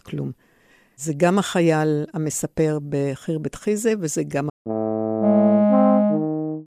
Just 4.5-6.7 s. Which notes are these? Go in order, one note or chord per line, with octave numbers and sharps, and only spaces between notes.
A2
G#3
C4
D#3